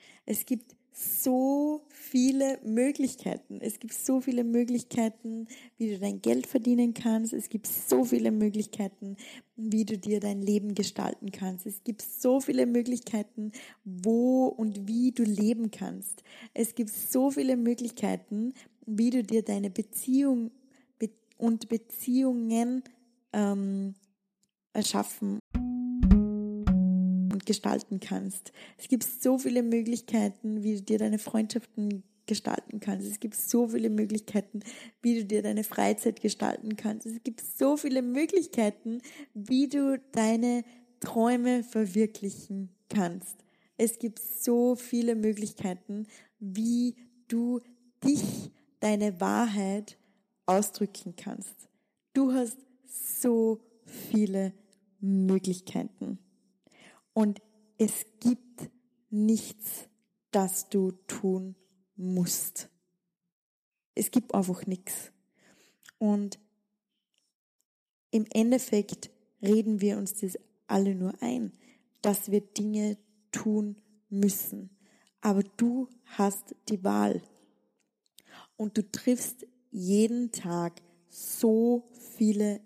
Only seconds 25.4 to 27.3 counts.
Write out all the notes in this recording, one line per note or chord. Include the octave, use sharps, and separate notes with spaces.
B3
F#3
G#3
F#3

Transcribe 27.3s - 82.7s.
und gestalten kannst. Es gibt so viele Möglichkeiten, wie du dir deine Freundschaften gestalten kannst. Es gibt so viele Möglichkeiten, wie du dir deine Freizeit gestalten kannst. Es gibt so viele Möglichkeiten, wie du deine Träume verwirklichen kannst. Es gibt so viele Möglichkeiten, wie du dich, deine Wahrheit ausdrücken kannst. Du hast so viele Möglichkeiten. Und es gibt nichts, das du tun musst. Es gibt einfach nichts. Und im Endeffekt reden wir uns das alle nur ein, dass wir Dinge tun müssen. Aber du hast die Wahl. Und du triffst jeden Tag so viele